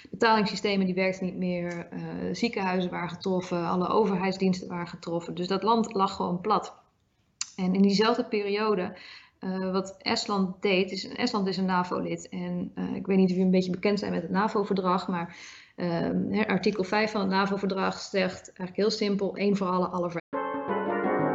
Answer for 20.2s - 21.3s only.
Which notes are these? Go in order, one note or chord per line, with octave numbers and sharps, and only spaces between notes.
C#4 A4 C5
C#4
G3 G#3 F4 A4 B4
D4 F4 A#4
G#3 C4 D4 F#4
D#3 C4 C#4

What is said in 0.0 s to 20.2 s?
betalingssystemen die werkten niet meer, uh, ziekenhuizen waren getroffen, alle overheidsdiensten waren getroffen. Dus dat land lag gewoon plat. En in diezelfde periode, uh, wat Estland deed, is, Estland is een NAVO-lid. En ik weet niet of u een beetje bekend zijn met het NAVO-verdrag, maar ehm, artikel 5 van het NAVO-verdrag zegt eigenlijk heel simpel, één voor alle, alle voor